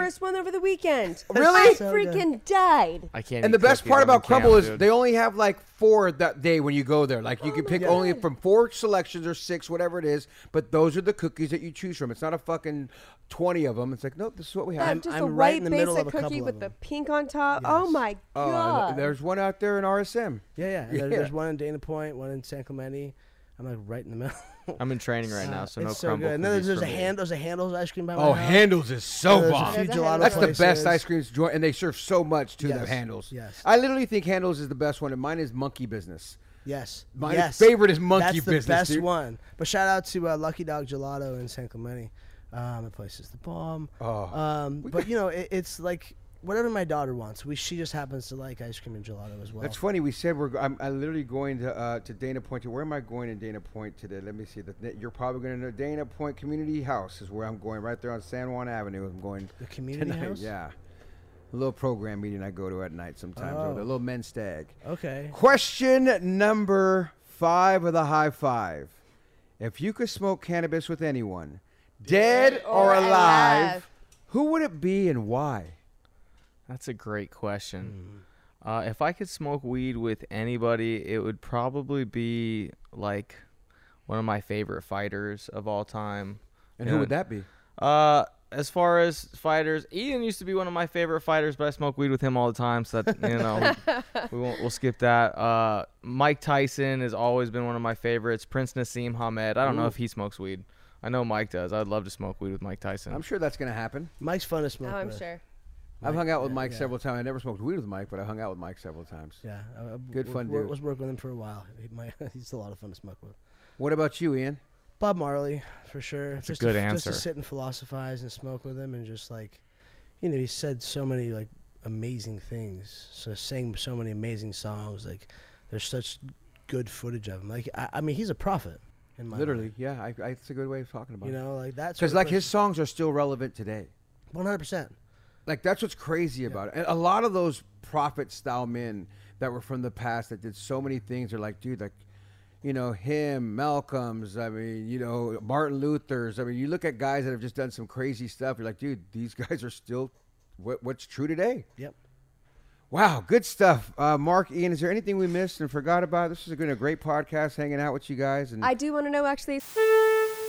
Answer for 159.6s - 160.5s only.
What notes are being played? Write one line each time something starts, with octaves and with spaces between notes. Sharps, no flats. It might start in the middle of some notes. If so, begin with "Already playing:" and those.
A4